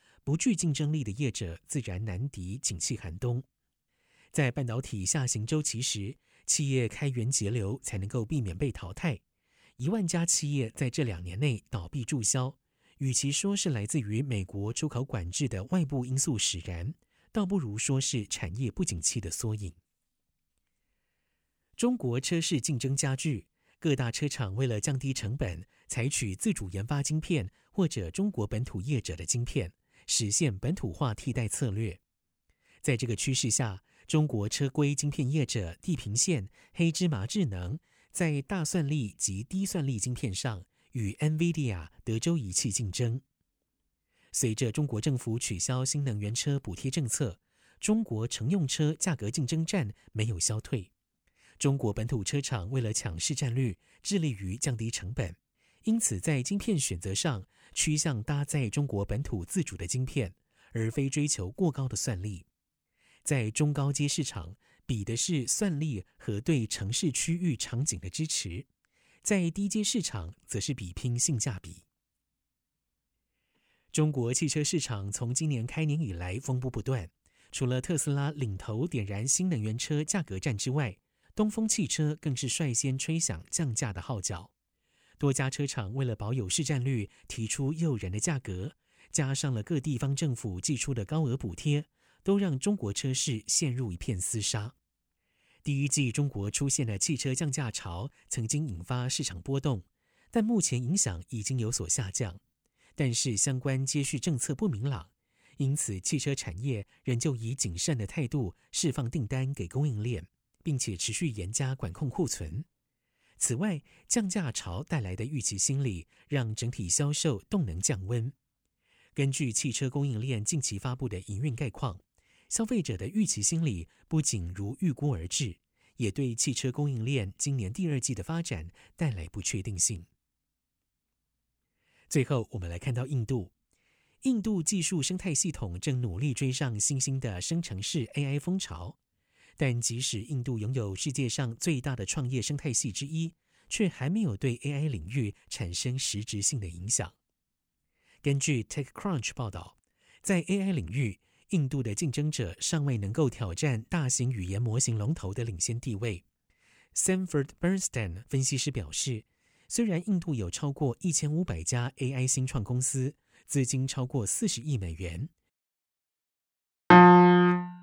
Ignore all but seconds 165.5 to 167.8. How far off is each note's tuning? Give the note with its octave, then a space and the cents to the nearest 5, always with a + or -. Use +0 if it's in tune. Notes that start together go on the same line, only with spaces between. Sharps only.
F3 +25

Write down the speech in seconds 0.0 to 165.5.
不具竞争力的业者自然难敌景气寒冬。在半导体下行周期时，企业开源节流才能够避免被淘汰。一万家企业在这两年内倒闭注销，与其说是来自于美国出口管制的外部因素使然，倒不如说是产业不景气的缩影。中国车市竞争加剧。各大车厂为了降低成本，采取自主研发晶片或者中国本土业者的晶片，实现本土化替代策略。在这个趋势下，中国车规晶片业者地平线、黑芝麻智能 在大算力及低算力晶片上与 NVIDIA 德州仪器竞争。随着中国政府取消新能源车补贴政策，中国乘用车价格竞争战没有消退。中国本土车厂为了抢市占率，致力于降低成本，因此在晶片选择上趋向搭载中国本土自主的晶片，而非追求过高的算力。在中高阶市场，比的是算力和对城市区域场景的支持；在低阶市场，则是比拼性价比。中国汽车市场从今年开年以来风波不断，除了特斯拉领头点燃新能源车价格战之外，东风汽车更是率先吹响降价的号角，多家车厂为了保有市占率，提出诱人的价格，加上了各地方政府寄出的高额补贴，都让中国车市陷入一片厮杀。第一季中国出现的汽车降价潮，曾经引发市场波动，但目前影响已经有所下降。但是相关接续政策不明朗，因此汽车产业仍旧以谨慎的态度释放订单给供应链。并且持续严加管控库存。此外，降价潮带来的预期心理，让整体销售动能降温。根据汽车供应链近期发布的营运概况，消费者的预期心理不仅如预估而至，也对汽车供应链今年第二季的发展带来不确定性。最后，我们来看到印度，印度技术生态系统正努力追上新兴的生成式 AI 风潮。但即使印度拥有世界上最大的创业生态系之一，却还没有对 AI 领域产生实质性的影响。根据 TechCrunch 报道，在 AI 领域，印度的竞争者尚未能够挑战大型语言模型龙头的领先地位。Sanford Bernstein 分析师表示，虽然印度有超过一千五百家 AI 新创公司，资金超过四十亿美元，